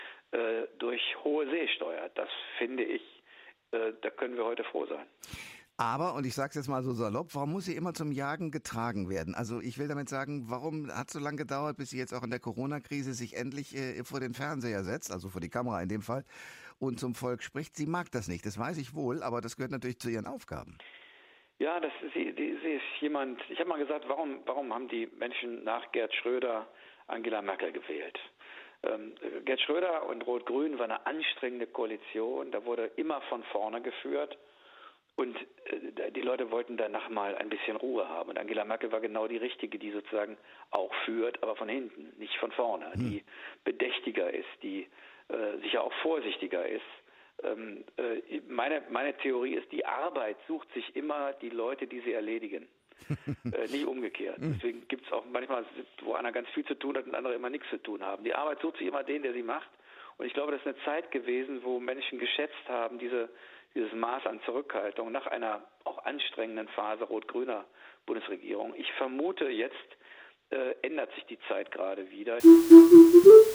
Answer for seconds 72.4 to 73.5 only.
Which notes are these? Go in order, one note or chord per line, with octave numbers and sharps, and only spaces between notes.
E4
E4
F4
E4
F4
G4
A4